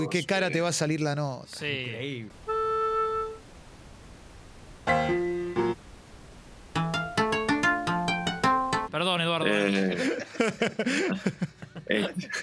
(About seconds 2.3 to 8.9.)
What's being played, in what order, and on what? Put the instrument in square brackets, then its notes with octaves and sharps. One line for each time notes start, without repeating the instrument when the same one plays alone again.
[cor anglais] A4
[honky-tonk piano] D#2 C5 F5 B6
F3
A#2 F3 F#3
[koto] E3
F5
A3
C#5
D4
F4
F3
G5
F#5
C4
A3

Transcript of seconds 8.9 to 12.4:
Perdón, Eduardo. eh,